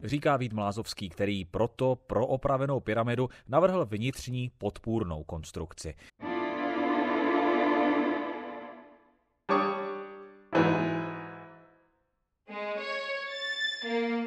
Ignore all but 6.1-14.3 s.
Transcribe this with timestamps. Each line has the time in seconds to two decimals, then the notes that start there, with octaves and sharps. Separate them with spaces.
6.22 B3 D4 E4 F4 A4
9.49 G3 D4 C#5 C#6 D#6
10.53 G#2 E3 F#3 E4
12.49 G#3
12.80 C#5
13.30 A6
13.84 A#3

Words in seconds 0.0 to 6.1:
Říká Vít Mlázovský, který proto pro opravenou pyramidu navrhl vnitřní podpůrnou konstrukci.